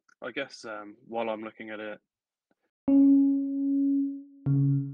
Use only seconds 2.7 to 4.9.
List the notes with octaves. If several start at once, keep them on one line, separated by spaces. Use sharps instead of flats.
C#4
C#3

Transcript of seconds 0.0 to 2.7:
I guess um, while I'm looking at it,